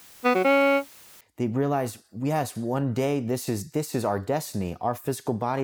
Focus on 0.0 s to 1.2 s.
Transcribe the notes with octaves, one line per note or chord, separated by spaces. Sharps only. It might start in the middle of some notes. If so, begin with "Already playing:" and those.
B3
F#3
C#4